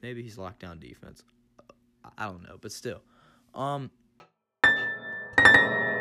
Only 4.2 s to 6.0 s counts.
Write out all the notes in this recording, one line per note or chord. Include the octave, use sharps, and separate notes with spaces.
A6
A#6
A6
A#6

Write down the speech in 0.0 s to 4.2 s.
Maybe he's locked down defense. I don't know, but still, um,